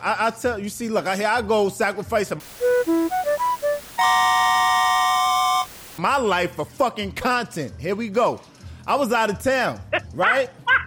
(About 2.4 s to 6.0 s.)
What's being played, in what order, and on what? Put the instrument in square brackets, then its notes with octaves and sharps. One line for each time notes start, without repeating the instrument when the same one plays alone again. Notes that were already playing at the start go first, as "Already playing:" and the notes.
[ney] B4
E4
F#5
D5
B5
D5
[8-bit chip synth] F#5 C6 D6 [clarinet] A#5